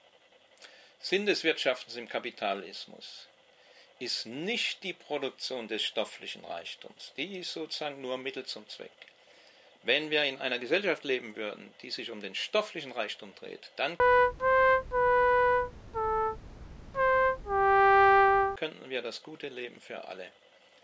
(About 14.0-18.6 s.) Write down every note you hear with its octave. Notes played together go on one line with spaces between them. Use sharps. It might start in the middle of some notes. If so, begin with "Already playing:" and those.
Already playing: B4
C5
B4
A4
C5
G4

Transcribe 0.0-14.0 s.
Sinn des Wirtschaftens im Kapitalismus ist nicht die Produktion des stofflichen Reichtums. Die ist sozusagen nur Mittel zum Zweck. Wenn wir in einer Gesellschaft leben würden, die sich um den stofflichen Reichtum dreht, dann